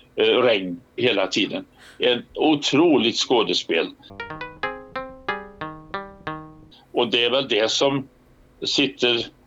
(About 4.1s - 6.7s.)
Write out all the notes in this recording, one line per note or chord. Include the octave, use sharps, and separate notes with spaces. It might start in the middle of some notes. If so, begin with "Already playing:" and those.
Already playing: G2
A#4
D#3
B4
C4 G#4
C4
G3 G#4
D#3
G3
D#3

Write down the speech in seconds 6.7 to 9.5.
och det är väl det som sitter